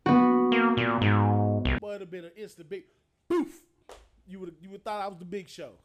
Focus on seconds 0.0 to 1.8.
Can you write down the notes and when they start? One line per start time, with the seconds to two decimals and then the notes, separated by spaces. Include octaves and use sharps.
0.06 B3 F#4
0.52 A#3
0.77 A#2
1.01 G#2
1.65 C2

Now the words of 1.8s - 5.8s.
Boy, it'd have been an instant big poof. You would you would thought I was the big show.